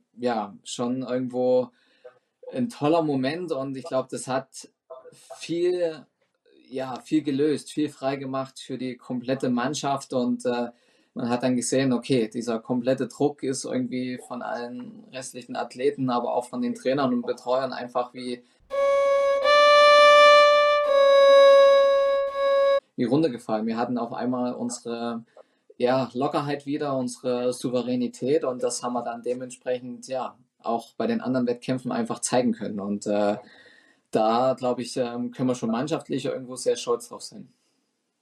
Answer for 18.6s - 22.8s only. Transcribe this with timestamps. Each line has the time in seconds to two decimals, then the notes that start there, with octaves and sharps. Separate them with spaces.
18.73 C#5
19.44 D5
20.87 C#5
22.31 C#5